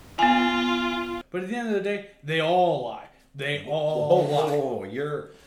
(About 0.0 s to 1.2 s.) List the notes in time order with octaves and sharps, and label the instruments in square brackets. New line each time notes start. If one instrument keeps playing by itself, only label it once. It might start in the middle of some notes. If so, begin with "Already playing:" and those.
[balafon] B3 G#5 [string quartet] F4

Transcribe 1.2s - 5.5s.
But at the end of the day, they all lie. They all Oh, lie. oh, oh, you're